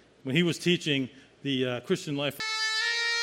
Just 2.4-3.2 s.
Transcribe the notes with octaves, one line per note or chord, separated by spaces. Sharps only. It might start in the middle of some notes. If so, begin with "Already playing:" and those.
Already playing: A4
A#4